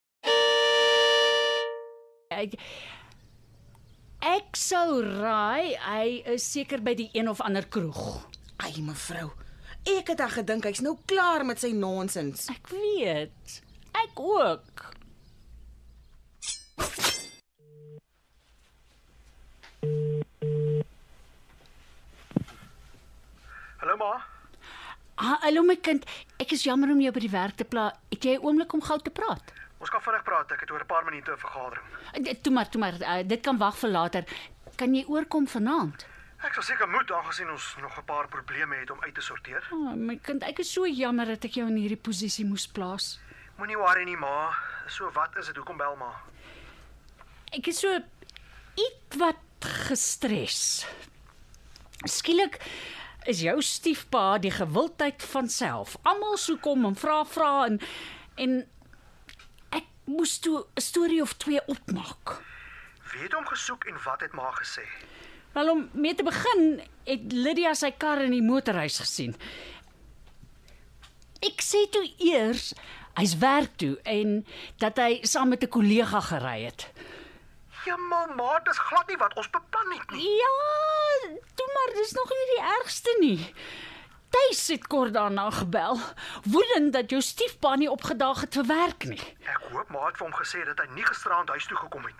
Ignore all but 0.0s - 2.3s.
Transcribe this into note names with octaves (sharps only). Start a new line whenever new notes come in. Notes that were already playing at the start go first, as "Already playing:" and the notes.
A#4 D5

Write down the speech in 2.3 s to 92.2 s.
Hy Ek sou raai hy is seker by die een of ander kroeg. Ai mevrou. Ek het al gedink hy's nou klaar met sy nonsens. Ek weet. Ek ook. Hallo ma. Ah, hallo my kind. Ek is jammer om jou by die werk te pla. Het jy 'n oomblik om gou te praat? Ons kan vinnig praat. Ek het oor 'n paar minute 'n vergadering. Uh, Toe maar, toe maar. Uh, dit kan wag vir later. Kan jy oorkom vanaand? Ek sal seker moet aangesien ons nog 'n paar probleme het om uit te sorteer. Oh, my kind, ek is so jammer dat ek jou in hierdie posisie moes plaas. Moenie worry nie ma. So wat is dit? Hoekom bel ma? Ek is so ietwat gestres. Skielik is jou stiefpa die gewildheid van self. Almal soek hom en vra vra en en ek moes toe 'n storie of twee opmaak. Wie het hom gesoek en wat het ma gesê? Wel om mee te begin het Lydia sy kar in die motorhuis gesien. Ek sê toe eers hy's werk toe en dat hy saam met 'n kollega gery het. Ja ma, ma, dis glad nie wat ons beplan het nie. Ja, toe maar dis nog nie die ergste nie. Tuis het kort daarna gebel, woedend dat jou stiefpa nie opgedaag het vir werk nie. Ek hoop ma het vir hom gesê dat hy nie gisterand huis toe gekom het